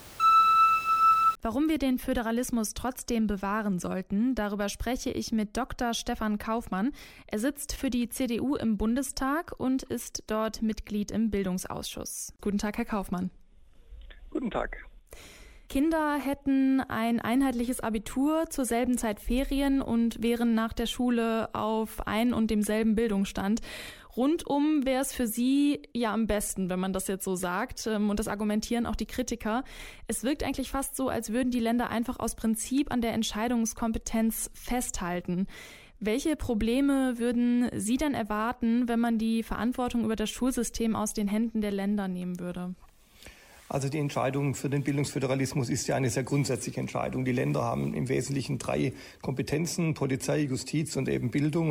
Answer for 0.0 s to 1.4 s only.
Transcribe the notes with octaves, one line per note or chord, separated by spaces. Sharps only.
E6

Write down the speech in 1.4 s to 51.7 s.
Warum wir den Föderalismus trotzdem bewahren sollten, darüber spreche ich mit Dr. Stefan Kaufmann. Er sitzt für die CDU im Bundestag und ist dort Mitglied im Bildungsausschuss. Guten Tag, Herr Kaufmann. Guten Tag. Kinder hätten ein einheitliches Abitur zur selben Zeit Ferien und wären nach der Schule auf ein und demselben Bildungsstand. Rundum wäre es für sie ja am besten, wenn man das jetzt so sagt. Ähm, und das argumentieren auch die Kritiker. Es wirkt eigentlich fast so, als würden die Länder einfach aus Prinzip an der Entscheidungskompetenz festhalten. Welche Probleme würden Sie dann erwarten, wenn man die Verantwortung über das Schulsystem aus den Händen der Länder nehmen würde? Also die Entscheidung für den Bildungsföderalismus ist ja eine sehr grundsätzliche Entscheidung. Die Länder haben im Wesentlichen drei Kompetenzen, Polizei, Justiz und eben Bildung.